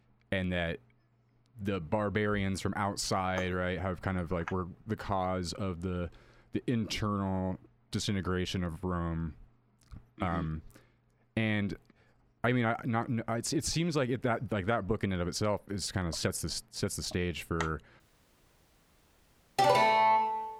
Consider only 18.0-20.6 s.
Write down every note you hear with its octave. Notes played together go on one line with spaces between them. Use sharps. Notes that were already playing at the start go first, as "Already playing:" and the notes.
G4
D4
B4
A3